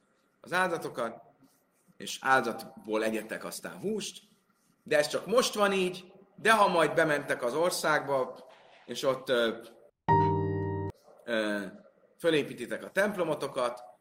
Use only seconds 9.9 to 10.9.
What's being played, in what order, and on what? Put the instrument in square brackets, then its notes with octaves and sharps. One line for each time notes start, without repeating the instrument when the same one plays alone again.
[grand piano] G2 D#3 G3 A#5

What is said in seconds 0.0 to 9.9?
az áldatokat, és áldatból egyetek aztán húst, de ez csak most van így, de ha majd bementek az országba, és ott ö,